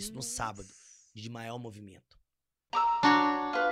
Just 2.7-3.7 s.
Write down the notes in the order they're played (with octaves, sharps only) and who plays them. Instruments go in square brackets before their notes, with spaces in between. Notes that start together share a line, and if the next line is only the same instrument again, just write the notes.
[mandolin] A#5 D6 E6
[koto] D4 F#4 C#5
[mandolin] F4 B4